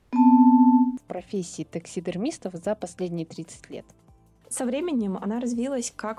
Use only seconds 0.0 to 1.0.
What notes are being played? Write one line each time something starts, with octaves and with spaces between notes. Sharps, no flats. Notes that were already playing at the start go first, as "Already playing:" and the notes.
B3 C4 A5